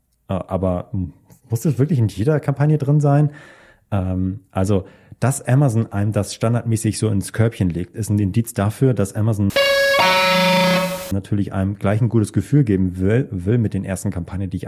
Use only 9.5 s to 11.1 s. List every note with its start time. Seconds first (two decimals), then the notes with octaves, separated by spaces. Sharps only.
9.57 C#5
10.00 C#5 A#5